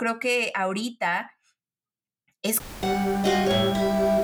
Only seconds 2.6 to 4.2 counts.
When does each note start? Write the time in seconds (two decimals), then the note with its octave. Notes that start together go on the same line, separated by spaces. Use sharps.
2.83 G3 F#5
3.24 F4 F#4 D#5
3.46 A2 C#5
3.75 E4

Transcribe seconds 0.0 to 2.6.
creo que ahorita es